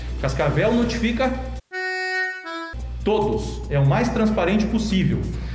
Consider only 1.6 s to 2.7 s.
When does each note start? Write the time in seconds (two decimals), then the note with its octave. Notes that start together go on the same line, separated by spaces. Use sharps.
1.73 F#4
2.45 E4